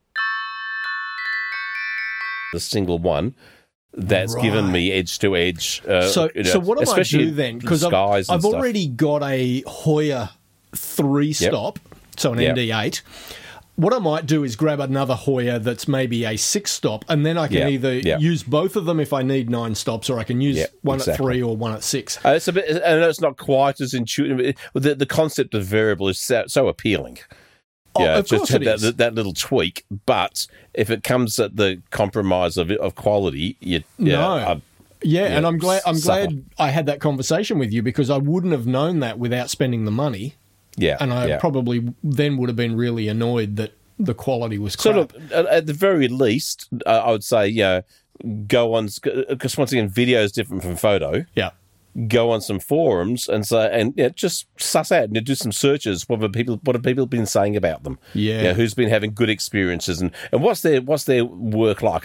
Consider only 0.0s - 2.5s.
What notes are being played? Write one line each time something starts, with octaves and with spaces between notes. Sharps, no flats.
C#6 E6 G6 A6
C#6 F#6 A6
B6
A6
B6
C#6 G6 C#7
D7
C#7
C#6 G6 B6